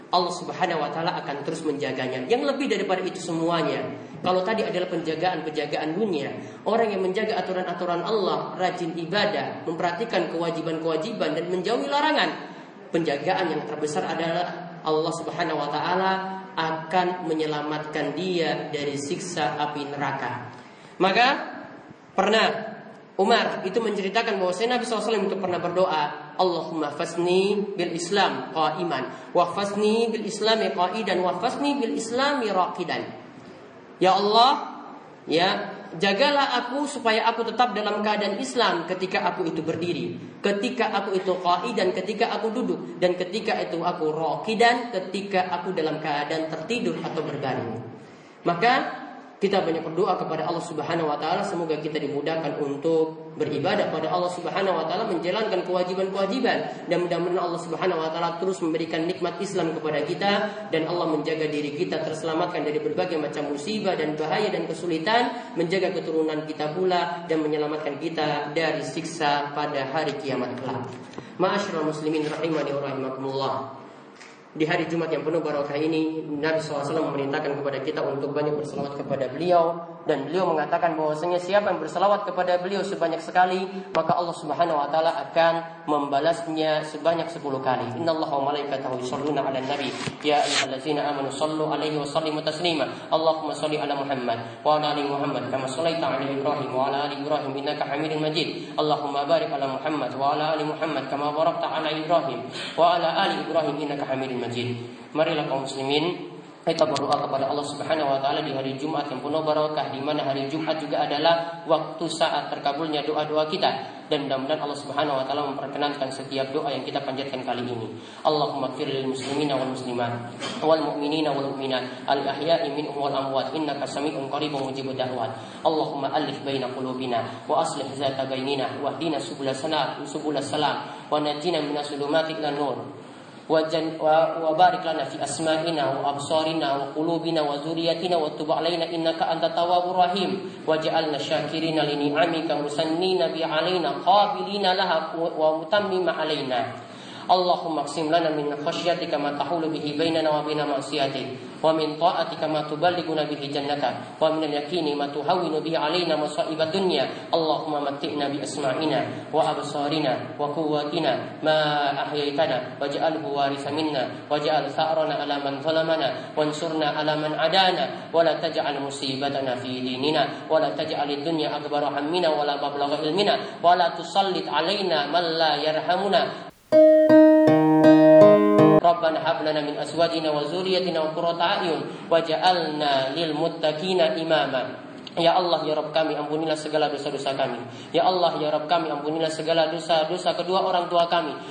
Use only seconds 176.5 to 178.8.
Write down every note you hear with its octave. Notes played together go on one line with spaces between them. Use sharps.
D#4
D#4
D#3
D#4
G#3
D#3